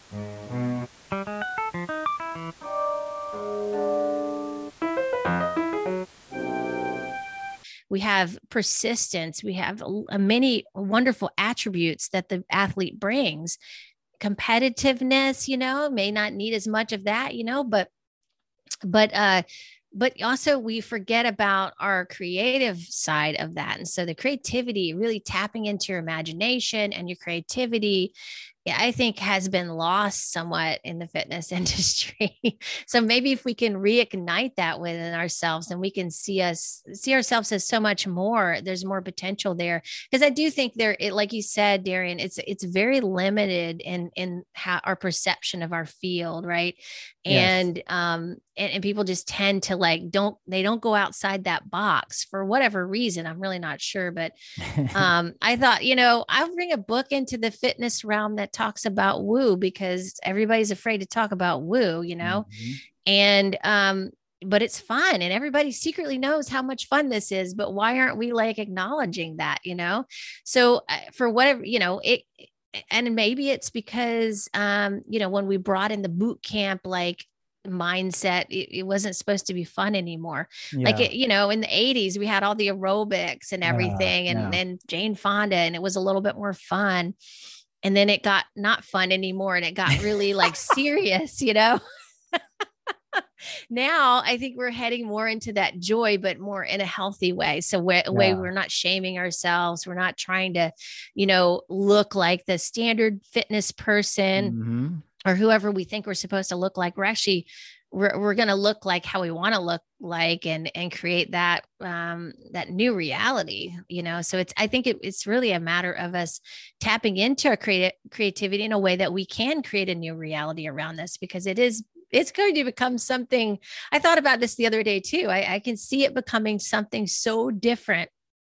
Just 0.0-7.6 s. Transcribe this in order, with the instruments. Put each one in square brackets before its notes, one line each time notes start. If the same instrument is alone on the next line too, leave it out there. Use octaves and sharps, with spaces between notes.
[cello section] G#2
B2
[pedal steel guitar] G3
G#3
F#5
A4
F3
D#4
D6
E4
E3
[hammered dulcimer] D#4 D5 G5
G#2 C6
D3
[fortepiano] E4
C5
B4
F2
D#5
E4
G#4
F#3
[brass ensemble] B1 C3 [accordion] G5